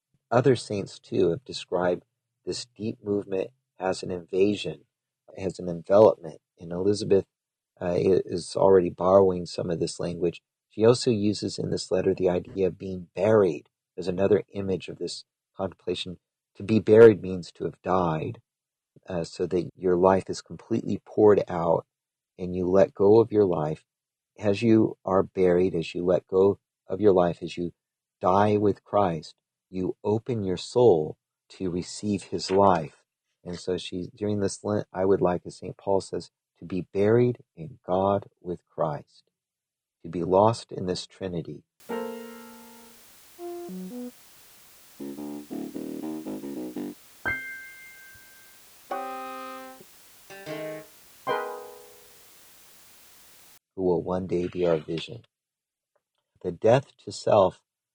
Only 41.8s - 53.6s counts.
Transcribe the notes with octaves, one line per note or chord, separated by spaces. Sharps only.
A#3 A4 A#4 C5
F4
F#3
B3
C#2
D2
D1
D#1
D#2
G#1
C#2
B1
G1
G6 C7
C4 G4 C#5 F#5 G5 D#6
G3
D#3 G#3 A3
G#4 A#4 B4 D#5 G5 C6